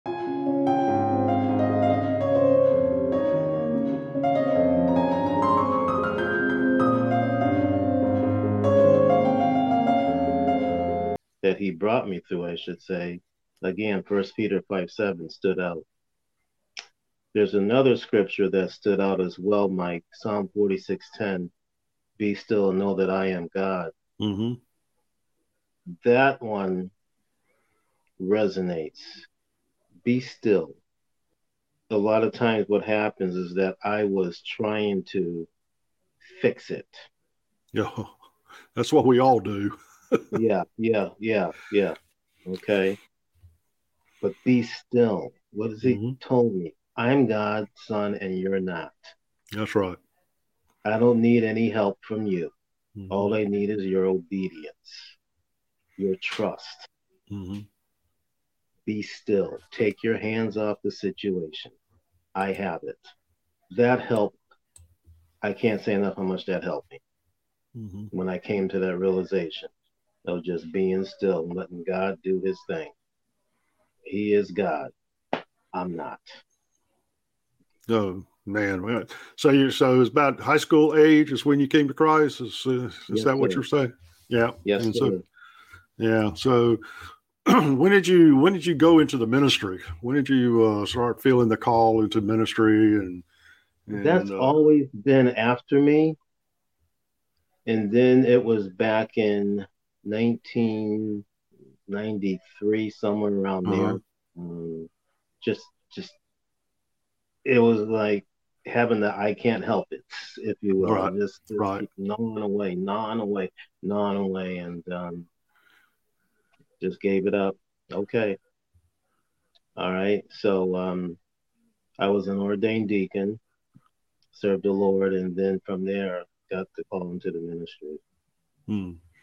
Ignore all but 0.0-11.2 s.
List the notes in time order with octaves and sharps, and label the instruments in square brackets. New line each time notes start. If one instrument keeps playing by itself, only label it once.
[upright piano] F4 G#5
C#3
C#4
F4 G5
G#2
C4
C4 F5
G#2
D#5
G#3
F5
C#3 D#5
C#3
C#5
C#4 C5
C#4
F2
G3
D#4 C#5
D#3
A#3
C#3
C#3
C#4
F5
C4 D#5
F2
F3
A#5
C#4 G#5
G2 A#5
A#5
G#3
C6
C4 C#6
C#6
F2
D#6
G#3
F6
F4 G6
C3
G6
C4
A#2 D#6
A#2
F5
C#4
G2 F5
G2
C4
G#2
G#2
G#3
C#4 C#5
C5
D#3
C#5
A#3
F5
C3 G5
F5
C3
F5
A#3 F5
C#4 F5
F2
G#3
C4 F5
F2
G#3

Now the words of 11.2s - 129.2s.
that he brought me through, I should say, again, First Peter 5 7 stood out. There's another scripture that stood out as well, Mike, Psalm 46 10. Be still and know that I am God. Mm-hmm. That one resonates. Be still a lot of times what happens is that I was trying to fix it. Yeah, that's what we all do. yeah, yeah, yeah, yeah. Okay. But be still. What has he mm-hmm. told me? I'm God's son and you're not. That's right. I don't need any help from you. Mm-hmm. All I need is your obedience, your trust. Mm-hmm be still. Take your hands off the situation. I have it. That helped. I can't say enough how much that helped me mm-hmm. when I came to that realization of just being still and letting God do his thing. He is God. I'm not. Oh man! So you so it's about high school age is when you came to Christ. Is, is yes, that what you're saying? Yeah. Yes. And so, yeah. So when did you when did you go into the ministry? When did you uh, start feeling the call into ministry? And, and that's uh, always been after me. And then it was back in 1993, somewhere around uh-huh. there. Um, just just it was like having the I can't help it, if you will. Right. Just, just right. gnawing away, gnawing away, gnawing away, and um, just gave it up. Okay. All right. So um, I was an ordained deacon, served the Lord, and then from there got the call into the ministry. Hmm.